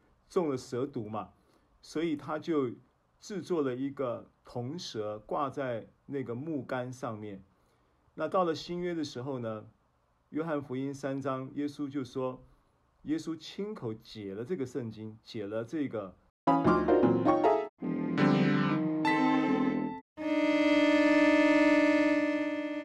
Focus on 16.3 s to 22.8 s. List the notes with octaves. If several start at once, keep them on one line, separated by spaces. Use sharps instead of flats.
E3 C#4 F5 B5 D#6
D2 F3 D#4 C6 D6 F6
D4 D#4 F4 F#4 A#4 C5
A#2 E3 F#3 C4
D#4 F4 C#5 G5 C#6
G#4 A4 E5 F5 A#5
E1 F3
D3 G3 C4
D#3
C4 A4 A5 B6
E1
D4 D#4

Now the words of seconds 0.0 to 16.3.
中了蛇毒嘛，所以他就制作了一个铜蛇挂在那个木杆上面。那到了新约的时候呢，约翰福音三章，耶稣就说，耶稣亲口解了这个圣经，解了这个。